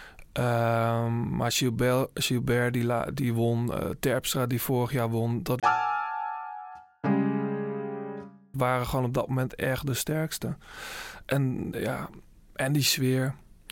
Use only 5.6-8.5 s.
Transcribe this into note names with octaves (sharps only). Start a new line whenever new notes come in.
F#5 G#5 A5 D6 E6 F6
C#3 G3 G#3 G#4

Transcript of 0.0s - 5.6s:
Ehm, maar Gilbert, Gilbert die, la- die won, eh, Terpstra die vorig jaar won, dat